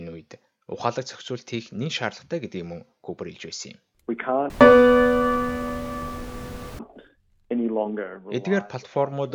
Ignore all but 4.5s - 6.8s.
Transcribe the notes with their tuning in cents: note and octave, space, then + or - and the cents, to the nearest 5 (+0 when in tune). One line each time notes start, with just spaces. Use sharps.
B3 +0 D5 -25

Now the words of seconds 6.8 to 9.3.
Эдгээр платформуд